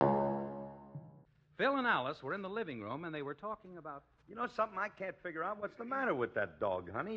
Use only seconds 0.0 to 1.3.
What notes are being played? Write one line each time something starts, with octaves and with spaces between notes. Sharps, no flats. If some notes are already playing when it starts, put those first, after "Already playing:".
C#2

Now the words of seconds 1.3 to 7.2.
Phil and Alice were in the living room and they were talking about. You know something? I can't figure out what's the matter with that dog, honey.